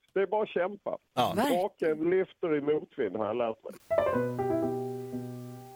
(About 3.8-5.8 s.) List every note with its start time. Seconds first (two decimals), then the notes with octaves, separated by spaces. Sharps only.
3.91 E5
3.98 D5
4.06 C5
4.13 B2 B4
4.39 G4
4.50 E4
4.62 B2 G4
5.12 B2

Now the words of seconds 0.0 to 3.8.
Det är bara att kämpa. Ja. Draken lyfter i motvind har jag lärt mig.